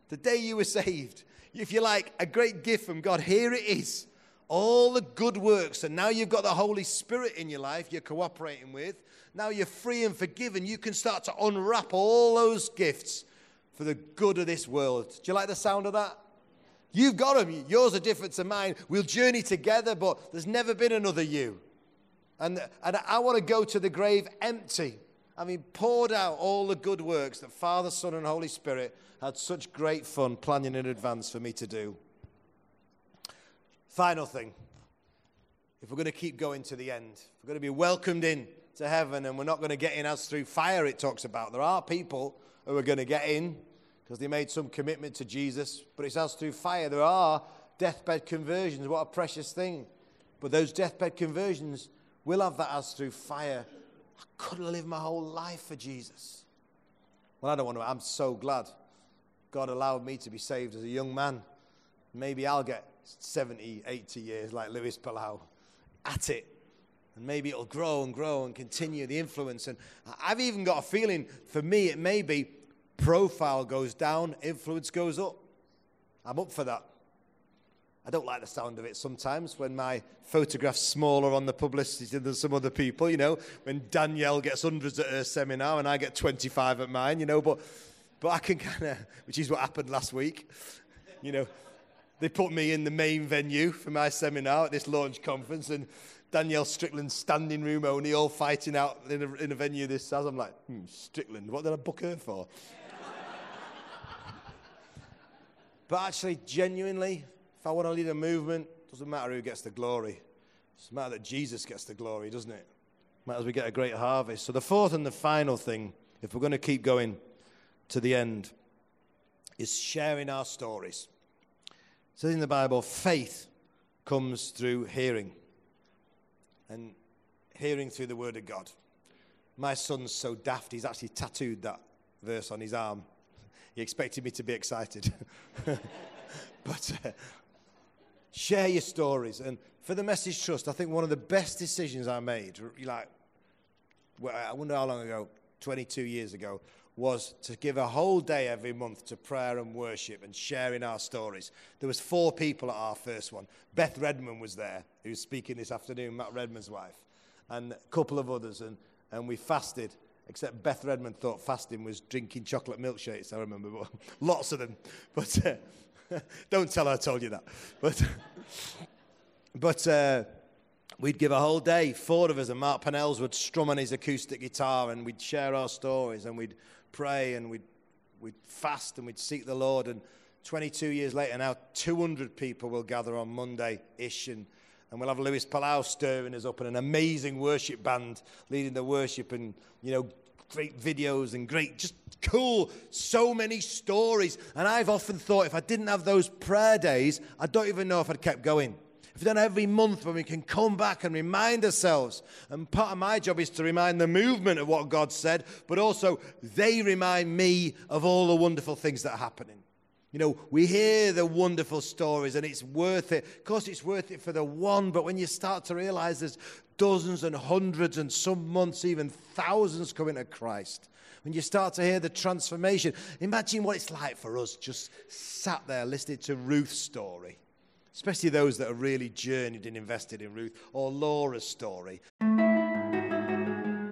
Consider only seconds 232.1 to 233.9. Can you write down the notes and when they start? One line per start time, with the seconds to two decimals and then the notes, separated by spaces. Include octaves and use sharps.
232.21 A3
232.38 E4 E5
232.57 E4
232.75 G#2
232.93 G#2 F#4
233.10 G#2 E4
233.28 G#2 F#4
233.46 G#3
233.64 G#3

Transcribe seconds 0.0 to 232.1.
The day you were saved, if you like, a great gift from God, here it is. All the good works, and now you've got the Holy Spirit in your life you're cooperating with. Now you're free and forgiven. You can start to unwrap all those gifts for the good of this world. Do you like the sound of that? You've got them. Yours are different to mine. We'll journey together, but there's never been another you. And, and I want to go to the grave empty. I mean, poured out all the good works that Father, Son, and Holy Spirit had such great fun planning in advance for me to do. Final thing if we're going to keep going to the end, we're going to be welcomed in to heaven and we're not going to get in as through fire, it talks about, there are people who are going to get in because they made some commitment to Jesus, but it's as through fire. There are deathbed conversions. What a precious thing. But those deathbed conversions will have that as through fire. I could have lived my whole life for Jesus. Well, I don't want to. I'm so glad God allowed me to be saved as a young man. Maybe I'll get 70, 80 years like Luis Palau at it. And maybe it'll grow and grow and continue the influence. And I've even got a feeling for me, it may be profile goes down, influence goes up. I'm up for that. I don't like the sound of it sometimes when my photograph's smaller on the publicity than some other people, you know, when Danielle gets hundreds at her seminar and I get 25 at mine, you know, but, but I can kind of, which is what happened last week, you know. They put me in the main venue for my seminar at this launch conference and Danielle Strickland standing room only, all fighting out in a, in a venue this size. I'm like, hmm, Strickland, what did I book her for? But actually, genuinely, if I want to lead a movement, doesn't matter who gets the glory. It doesn't matter that Jesus gets the glory, doesn't it? it matters we get a great harvest. So the fourth and the final thing, if we're going to keep going to the end, is sharing our stories. Says in the Bible, faith comes through hearing. And hearing through the word of God. My son's so daft, he's actually tattooed that verse on his arm. He expected me to be excited. but uh, share your stories. And for the Message Trust, I think one of the best decisions I made, like, well, I wonder how long ago, 22 years ago, was to give a whole day every month to prayer and worship and sharing our stories. There was four people at our first one. Beth Redman was there, who's speaking this afternoon, Matt Redman's wife, and a couple of others. And, and we fasted Except Beth Redman thought fasting was drinking chocolate milkshakes, I remember. Lots of them. But uh, don't tell her I told you that. But, but uh, we'd give a whole day. Four of us, and Mark Pennells would strum on his acoustic guitar, and we'd share our stories, and we'd pray, and we'd, we'd fast, and we'd seek the Lord. And 22 years later now, 200 people will gather on Monday ish. And and we'll have Luis Palau stirring us up and an amazing worship band leading the worship and, you know, great videos and great, just cool, so many stories. And I've often thought if I didn't have those prayer days, I don't even know if I'd kept going. If done every month when we can come back and remind ourselves. And part of my job is to remind the movement of what God said, but also they remind me of all the wonderful things that are happening. You know, we hear the wonderful stories and it's worth it. Of course, it's worth it for the one, but when you start to realize there's dozens and hundreds and some months, even thousands coming to Christ, when you start to hear the transformation, imagine what it's like for us just sat there listening to Ruth's story. Especially those that are really journeyed and invested in Ruth or Laura's story.